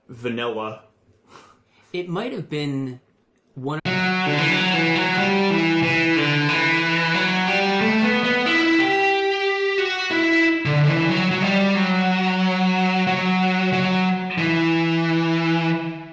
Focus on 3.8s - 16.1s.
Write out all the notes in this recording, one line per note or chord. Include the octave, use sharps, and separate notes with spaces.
F#3
D3
E3
F#3
E3
F#3
G3
E3
E3
D3
E3
F#3
G3
A3
B3
B3
E4
G4
F#4
E4
D3
D3
E3
F#3
F#3
G3
F#3
F#3
F#3
E3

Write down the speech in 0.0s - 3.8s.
Vanilla. It might have been one